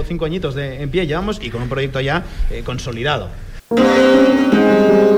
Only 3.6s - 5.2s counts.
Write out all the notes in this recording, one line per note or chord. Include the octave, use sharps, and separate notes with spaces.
A#3
G2 C4
C4
C#4
C4
G#2 G#3
G3
G3